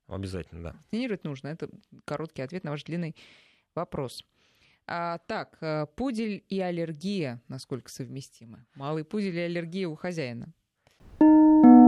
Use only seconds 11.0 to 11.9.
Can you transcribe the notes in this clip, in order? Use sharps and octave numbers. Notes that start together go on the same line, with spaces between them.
D#4
B3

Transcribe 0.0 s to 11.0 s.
Обязательно, да. Вакцинировать нужно. Это короткий ответ на ваш длинный вопрос. А, так, а, пудель и аллергия, насколько совместимы? Малый пудель и аллергия у хозяина.